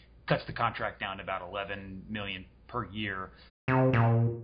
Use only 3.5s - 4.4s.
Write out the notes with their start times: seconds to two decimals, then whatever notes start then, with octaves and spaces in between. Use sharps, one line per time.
3.68 C3
3.93 A#2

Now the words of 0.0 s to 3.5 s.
cuts the contract down to about eleven million per year,